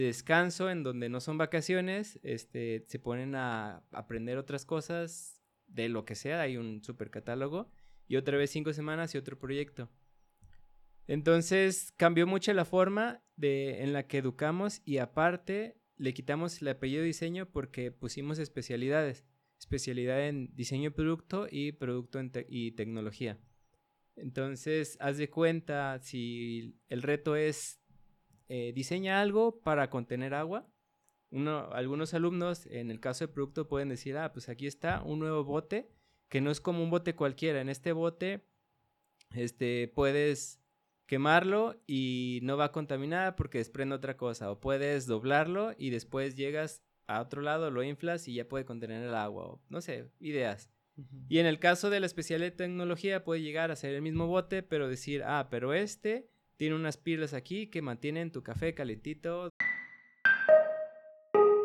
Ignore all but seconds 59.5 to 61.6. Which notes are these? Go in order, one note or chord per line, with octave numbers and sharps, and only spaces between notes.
B6
G6
D#5
G#4